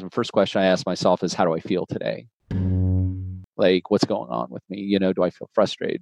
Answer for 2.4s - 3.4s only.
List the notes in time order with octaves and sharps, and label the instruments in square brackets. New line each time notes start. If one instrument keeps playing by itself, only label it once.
[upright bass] F#2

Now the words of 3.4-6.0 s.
Like, what's going on with me? You know, do I feel frustrated?